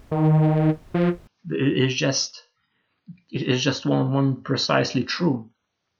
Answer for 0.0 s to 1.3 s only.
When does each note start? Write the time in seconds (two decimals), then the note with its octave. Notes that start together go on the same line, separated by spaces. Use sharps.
0.11 D#3
0.94 F3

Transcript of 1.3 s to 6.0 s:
it's just it's just one one precisely true.